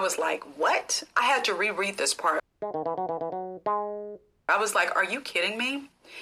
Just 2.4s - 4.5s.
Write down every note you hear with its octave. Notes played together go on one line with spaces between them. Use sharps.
G#3
D#3
E3
F#3
E3
E3
F#3
G#3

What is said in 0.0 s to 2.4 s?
was like, what? I had to reread this part.